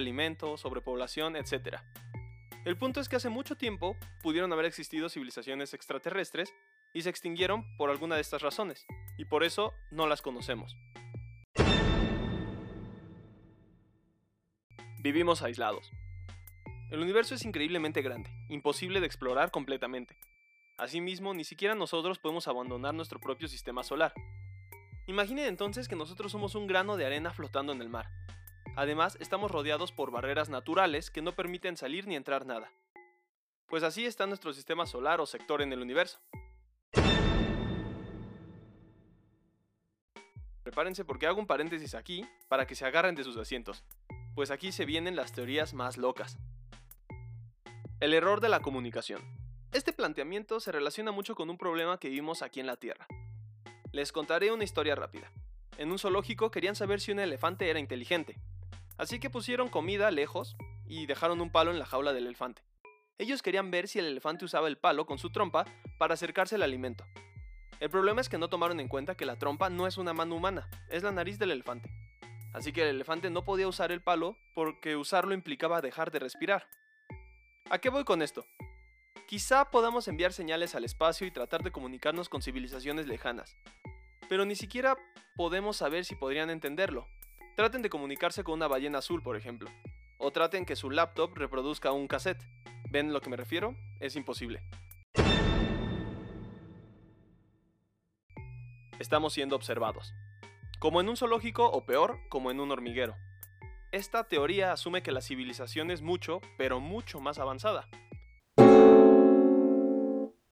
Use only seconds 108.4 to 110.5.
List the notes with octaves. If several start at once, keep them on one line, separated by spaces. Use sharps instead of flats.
A3 C4 C#4 F#4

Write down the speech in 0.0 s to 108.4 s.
alimentos, sobrepoblación, etc. El punto es que hace mucho tiempo pudieron haber existido civilizaciones extraterrestres y se extinguieron por alguna de estas razones, y por eso no las conocemos. Vivimos aislados. El universo es increíblemente grande, imposible de explorar completamente. Asimismo, ni siquiera nosotros podemos abandonar nuestro propio sistema solar. Imaginen entonces que nosotros somos un grano de arena flotando en el mar. Además, estamos rodeados por barreras naturales que no permiten salir ni entrar nada. Pues así está nuestro sistema solar o sector en el universo. Prepárense porque hago un paréntesis aquí para que se agarren de sus asientos, pues aquí se vienen las teorías más locas. El error de la comunicación. Este planteamiento se relaciona mucho con un problema que vivimos aquí en la Tierra. Les contaré una historia rápida. En un zoológico querían saber si un elefante era inteligente, así que pusieron comida lejos y dejaron un palo en la jaula del elefante. Ellos querían ver si el elefante usaba el palo con su trompa para acercarse al alimento. El problema es que no tomaron en cuenta que la trompa no es una mano humana, es la nariz del elefante. Así que el elefante no podía usar el palo porque usarlo implicaba dejar de respirar. ¿A qué voy con esto? Quizá podamos enviar señales al espacio y tratar de comunicarnos con civilizaciones lejanas, pero ni siquiera podemos saber si podrían entenderlo. Traten de comunicarse con una ballena azul, por ejemplo, o traten que su laptop reproduzca un cassette. ¿Ven lo que me refiero? Es imposible. Estamos siendo observados. Como en un zoológico o peor, como en un hormiguero. Esta teoría asume que la civilización es mucho, pero mucho más avanzada.